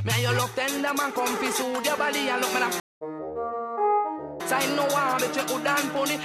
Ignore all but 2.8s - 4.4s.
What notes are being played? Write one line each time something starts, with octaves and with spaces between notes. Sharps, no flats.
D#3
D#2
A#3
A#3
G#4
D#4
D2